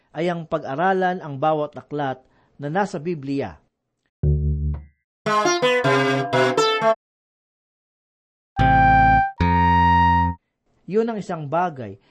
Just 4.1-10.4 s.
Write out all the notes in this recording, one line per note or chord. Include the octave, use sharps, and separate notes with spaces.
D2
G#3
F4
B3
C3
B2
A4
A3
A1 C3 G5
F2 A#5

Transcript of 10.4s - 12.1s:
Iyon ang isang bagay